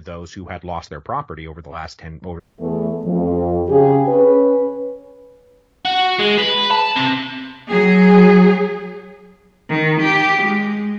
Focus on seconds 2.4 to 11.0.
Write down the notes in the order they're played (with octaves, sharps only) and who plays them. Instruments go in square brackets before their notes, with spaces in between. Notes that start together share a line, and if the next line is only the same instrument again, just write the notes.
[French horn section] E2 A3
F2
C#3 G4 G#4
C#4 B4
[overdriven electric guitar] F#4
G#3
B4
A5
C3
[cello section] F#3 G#4
[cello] D#3
G4
G#3